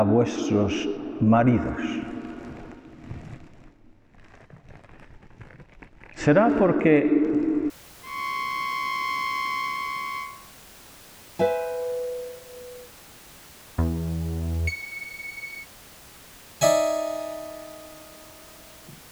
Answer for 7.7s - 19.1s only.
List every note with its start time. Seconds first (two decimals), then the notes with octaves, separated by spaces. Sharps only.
8.09 C6 C#6
11.39 B4 C5 E5 G#5
13.78 E2
14.67 C#7
16.61 D#4 D5 E5 G#5